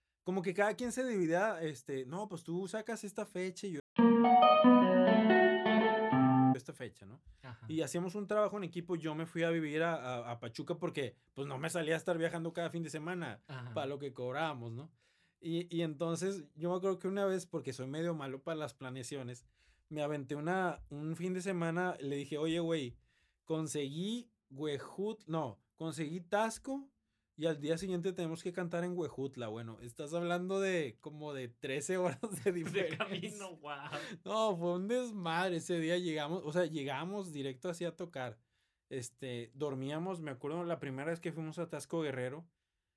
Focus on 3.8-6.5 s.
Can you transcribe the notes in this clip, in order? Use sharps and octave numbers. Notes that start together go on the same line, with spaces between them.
A#3
F#5
D#5
B3
F#3
A3
F#4
A3
A4
C3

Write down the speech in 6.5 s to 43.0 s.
esta fecha, ¿no? Ajá. Y hacíamos un trabajo en equipo. Yo me fui a vivir a, a- a Pachuca porque pues no me salía a estar viajando cada fin de semana Ajá. para lo que cobrábamos, ¿no? Y, y entonces yo me acuerdo que una vez, porque soy medio malo para las planeaciones, me aventé una, un fin de semana, le dije, oye, güey, conseguí Huejut, no, conseguí Tasco y al día siguiente tenemos que cantar en Huejutla. Bueno, estás hablando de como de 13 horas de De diferencia. camino, wow. No, fue un desmadre ese día. Llegamos, o sea, llegamos directo así a tocar. Este, dormíamos, me acuerdo la primera vez que fuimos a Tasco Guerrero,